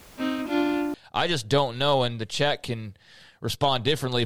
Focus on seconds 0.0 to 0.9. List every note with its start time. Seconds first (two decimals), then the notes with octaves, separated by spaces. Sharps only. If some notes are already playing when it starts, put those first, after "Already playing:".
0.19 C4 D#4
0.48 D4 F4